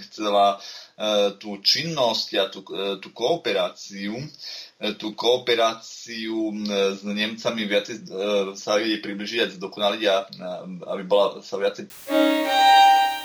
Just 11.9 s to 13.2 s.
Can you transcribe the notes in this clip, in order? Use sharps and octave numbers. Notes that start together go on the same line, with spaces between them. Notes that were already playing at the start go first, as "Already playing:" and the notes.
C#4 D#4
G5 A#5